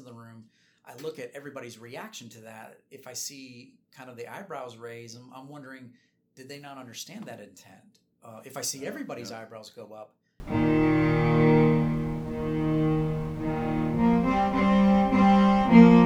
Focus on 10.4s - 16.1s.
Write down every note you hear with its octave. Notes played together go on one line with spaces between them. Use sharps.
A#2 D#3
A#2 D#3
A#2 D#3
F3 A#3
G3 C4
G3 C4
G3 C4
F3 A#3